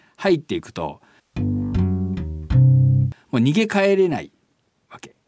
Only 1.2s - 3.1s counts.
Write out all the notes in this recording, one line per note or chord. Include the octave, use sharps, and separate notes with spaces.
G1
F#2 G3
D#2
G2 C3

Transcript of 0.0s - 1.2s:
入っていくと